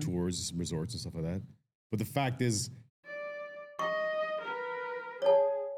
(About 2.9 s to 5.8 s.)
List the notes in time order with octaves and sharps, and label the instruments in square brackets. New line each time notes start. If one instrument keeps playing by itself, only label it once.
[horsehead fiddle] D5
[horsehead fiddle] D#5 [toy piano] C#6
[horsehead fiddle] A#4 B4
[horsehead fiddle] G#4 [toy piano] C#5 A5